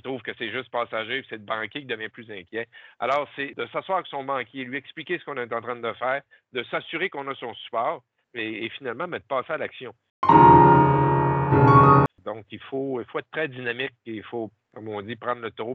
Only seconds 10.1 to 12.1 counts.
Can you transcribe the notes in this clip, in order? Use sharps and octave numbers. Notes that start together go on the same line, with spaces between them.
C6
F1 D#2 C#3 F3 A#5
F1 D#2 C#3
C#6
D#6